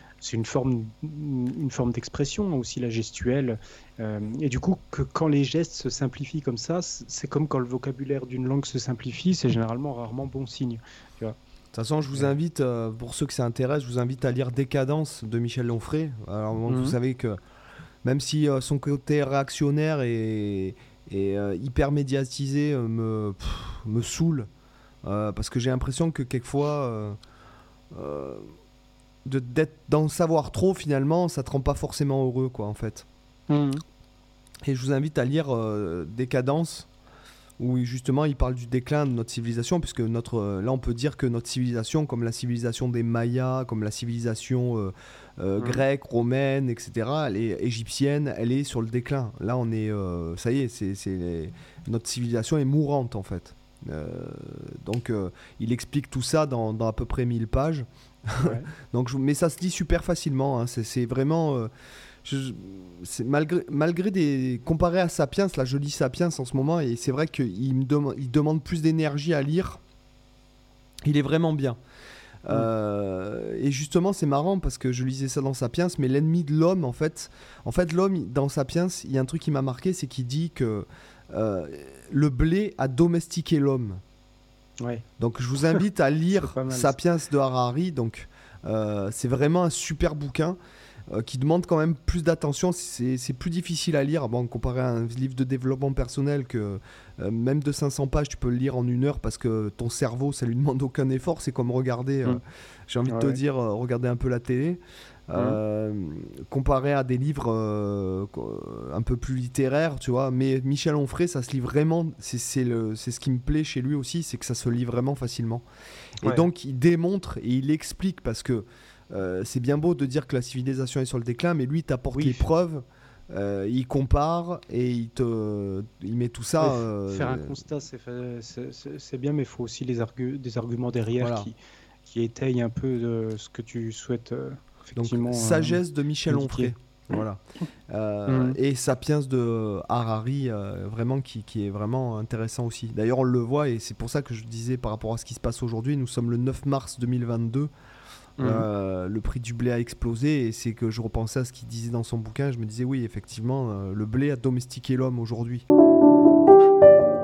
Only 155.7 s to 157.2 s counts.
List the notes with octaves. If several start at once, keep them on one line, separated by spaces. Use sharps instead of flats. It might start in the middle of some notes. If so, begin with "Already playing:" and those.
Already playing: D4 F#4
E4
D4
E4
G4
D5
D5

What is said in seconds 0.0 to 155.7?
C'est une forme, une forme d'expression aussi, la gestuelle. Euh, et du coup, que quand les gestes se simplifient comme ça, c'est comme quand le vocabulaire d'une langue se simplifie, c'est généralement rarement bon signe. De toute façon, je vous invite, euh, pour ceux que ça intéresse, je vous invite à lire Décadence de Michel Onfray. Alors, bon, Mhm. vous savez que même si euh, son côté réactionnaire et, et, euh, hyper médiatisé me, pff, me saoule, parce que j'ai l'impression que quelquefois, de- d'être d'en savoir trop, finalement, ça te rend pas forcément heureux, quoi, en fait. Et je vous invite à lire euh, Décadence, où justement il parle du déclin de notre civilisation, puisque notre, euh, là on peut dire que notre civilisation, comme la civilisation des Mayas, comme la civilisation euh, euh, Mhm. grecque, romaine, etc., elle est égyptienne, elle est sur le déclin. Là on est, ça y est, c'est, c'est- notre civilisation est mourante en fait. Donc il explique tout ça dans, dans à peu près 1000 pages. Ouais. Donc, je- mais ça se lit super facilement. hein. C'est, vraiment. euh, je- malgré, malgré des. Comparé à Sapiens, là je lis Sapiens en ce moment et c'est vrai qu'il me dem- il demande plus d'énergie à lire. Il est vraiment bien. Euh, et justement, c'est marrant parce que je lisais ça dans Sapiens, mais l'ennemi de l'homme, en fait, en fait, l'homme dans Sapiens, il y a un truc qui m'a marqué, c'est qu'il dit que euh, le blé a domestiqué l'homme. Ouais. Donc je vous invite à lire. Sapiens de Harari. Donc euh, c'est vraiment un super bouquin euh, qui demande quand même plus d'attention. C'est plus difficile à lire. Bon, comparé à un livre de développement personnel que euh, même de 500 pages, tu peux le lire en une heure parce que ton cerveau, ça lui demande aucun effort. C'est comme regarder, Mm. j'ai envie de te dire, regarder un peu la télé. Euh, comparé à des livres euh, co- un peu plus littéraires, tu vois. Mais Michel Onfray, ça se lit vraiment. C'est ce qui me plaît chez lui aussi, c'est que ça se lit vraiment facilement. Et donc, il démontre et il explique parce que euh, c'est bien beau de dire que la civilisation est sur le déclin, mais lui, il t'apporte Oui. les preuves euh, il compare et il te, il met tout ça. Ouais, euh, Faire un constat, c'est bien, mais il faut aussi les argu- des arguments derrière Voilà. qui, qui étayent un peu de ce que tu souhaites euh, Donc, euh, sagesse de Michel. Onfray. Voilà. Euh, Mhm. Et Sapiens de Harari, euh, vraiment, qui, qui est vraiment intéressant aussi. D'ailleurs, on le voit, et c'est pour ça que je disais par rapport à ce qui se passe aujourd'hui, nous sommes le 9 mars 2022. Mhm. Euh, le prix du blé a explosé et c'est que je repensais à ce qu'il disait dans son bouquin. Je me disais, oui, effectivement, euh, le blé a domestiqué l'homme aujourd'hui,